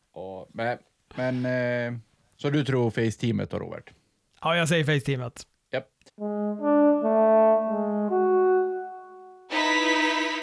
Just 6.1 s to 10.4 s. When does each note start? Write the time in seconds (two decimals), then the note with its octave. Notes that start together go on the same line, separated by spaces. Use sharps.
6.20 G#3
6.61 D4
7.04 A3
7.70 G#3
8.10 F#4
9.50 D#4 E4 B4 B6